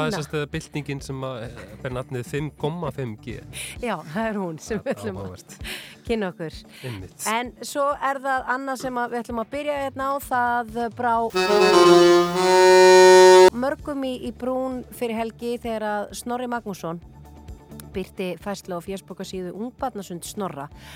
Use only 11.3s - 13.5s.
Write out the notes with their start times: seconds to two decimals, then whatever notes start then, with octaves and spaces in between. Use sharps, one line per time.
11.35 F#3
11.48 G#3
11.60 F#3
11.72 F3
11.85 F3
12.34 F#3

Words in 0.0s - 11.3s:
það er sérst eða byltingin sem að eh, ber nafnið 5,5G. Já, það er hún sem við ætlum að kynna okkur. Einmitt. En svo er það annað sem við ætlum að byrja hérna á það brá